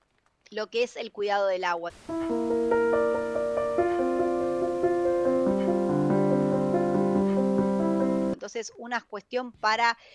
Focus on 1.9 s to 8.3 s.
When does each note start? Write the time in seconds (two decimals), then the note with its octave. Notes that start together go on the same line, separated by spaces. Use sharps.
2.09 E4
2.29 A#3
2.50 A#4
2.71 A#4
2.93 D5
3.14 A#4
3.35 D5
3.57 D5
3.78 F4
3.99 C4
4.19 F4
4.40 C5
4.62 F4
4.83 F4
5.05 C5
5.25 C4
5.46 G3
5.68 F4
5.89 D3
6.10 G3
6.31 C4
6.52 C4
6.74 F4
6.94 G3
7.15 G3
7.37 C4
7.58 G3
7.79 E4
8.00 C4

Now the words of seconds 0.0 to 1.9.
lo que es el cuidado del agua.